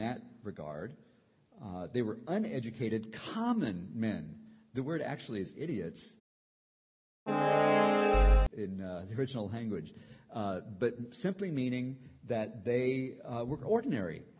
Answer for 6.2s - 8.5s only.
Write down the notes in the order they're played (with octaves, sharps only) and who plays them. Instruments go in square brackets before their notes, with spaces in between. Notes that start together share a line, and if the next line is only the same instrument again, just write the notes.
[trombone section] D3 G#3 [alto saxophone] C4
[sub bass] G1